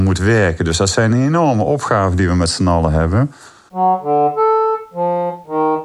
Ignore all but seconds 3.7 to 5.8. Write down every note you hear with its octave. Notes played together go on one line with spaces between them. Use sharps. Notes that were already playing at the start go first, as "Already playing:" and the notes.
F#3
D3
A4
F3
D#3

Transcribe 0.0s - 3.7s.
moet werken. Dus dat zijn enorme opgaven die we met z'n allen hebben.